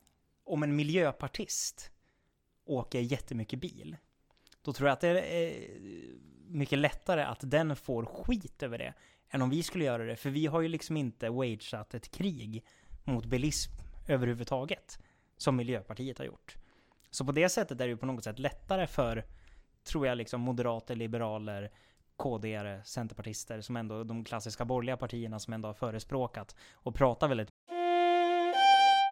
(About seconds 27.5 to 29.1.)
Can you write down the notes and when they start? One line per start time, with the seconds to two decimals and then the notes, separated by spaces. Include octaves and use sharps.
27.75 F4
28.56 G5